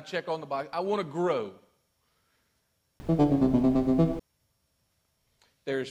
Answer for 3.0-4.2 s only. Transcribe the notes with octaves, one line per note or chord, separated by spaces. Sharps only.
E3
D3
C#3
C3
B2
C3
C3
C3
E3